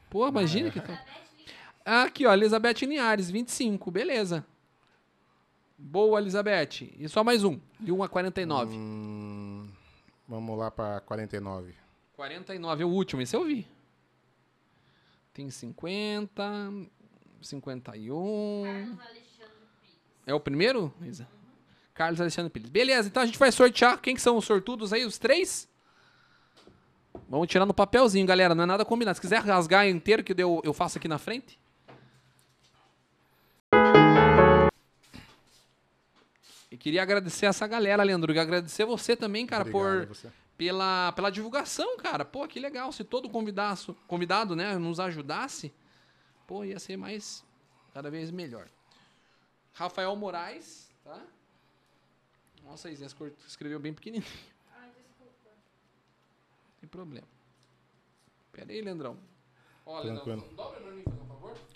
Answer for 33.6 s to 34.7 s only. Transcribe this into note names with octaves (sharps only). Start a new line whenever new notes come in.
A3 G#4 B4
D#3 G#4
D#2 A4
F#3 A4 C#5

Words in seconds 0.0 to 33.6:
Pô, imagina é. que tá. Aqui, ó, Elizabeth Linhares, 25, beleza. Boa, Elizabeth. E só mais um, de 1 a 49. Hum, vamos lá para 49. 49 é o último, esse eu vi. Tem 50, 51. Carlos Alexandre Pires. É o primeiro, Isa? Carlos Alexandre Pires. Beleza, então a gente vai sortear. Quem que são os sortudos aí? Os três? Vamos tirar no papelzinho, galera. Não é nada combinado. Se quiser rasgar inteiro, que eu, eu faço aqui na frente.